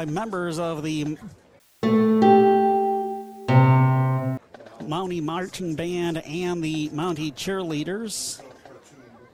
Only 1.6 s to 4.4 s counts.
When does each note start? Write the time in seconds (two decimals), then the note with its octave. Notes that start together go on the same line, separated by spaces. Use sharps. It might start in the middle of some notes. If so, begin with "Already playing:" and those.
1.83 A3
2.22 G4
3.48 C3